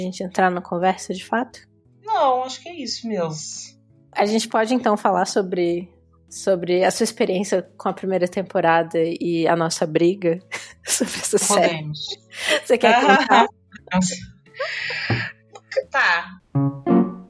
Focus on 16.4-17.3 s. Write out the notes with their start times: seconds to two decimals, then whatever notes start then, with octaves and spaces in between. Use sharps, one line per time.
16.55 C#3
16.87 F#3 A#3 C#4 F4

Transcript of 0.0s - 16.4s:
a gente entrar na conversa de fato? Não, acho que é isso mesmo. A gente pode então falar sobre, sobre a sua experiência com a primeira temporada e a nossa briga sobre essa Podemos. série. Você quer contar? tá,